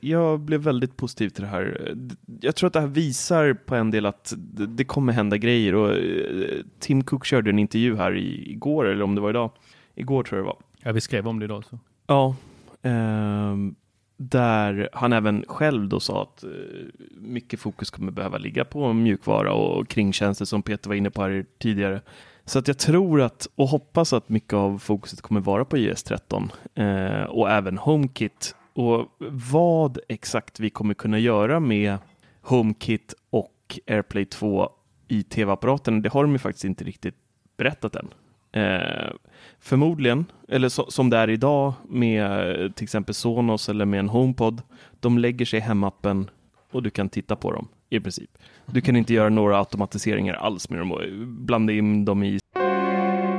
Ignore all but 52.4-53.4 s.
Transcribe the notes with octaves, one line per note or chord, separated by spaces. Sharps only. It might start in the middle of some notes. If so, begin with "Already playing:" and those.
G3 C#4 F4 F#4 C5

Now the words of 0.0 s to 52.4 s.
Jag blev väldigt positiv till det här. Jag tror att det här visar på en del att det, det kommer hända grejer. Och, uh, Tim Cook körde en intervju här i, igår, eller om det var idag. Igår tror jag det var. Ja, vi skrev om det idag. Så. Ja, eh, där han även själv då sa att eh, mycket fokus kommer behöva ligga på mjukvara och kringtjänster som Peter var inne på här tidigare. Så att jag tror att och hoppas att mycket av fokuset kommer vara på iOS 13 eh, och även HomeKit. Och vad exakt vi kommer kunna göra med HomeKit och AirPlay 2 i tv-apparaten, det har de ju faktiskt inte riktigt berättat än. Eh, förmodligen, eller so som det är idag med eh, till exempel Sonos eller med en HomePod, de lägger sig i hemappen och du kan titta på dem i princip. Du kan inte göra några automatiseringar alls med dem och eh, blanda in dem i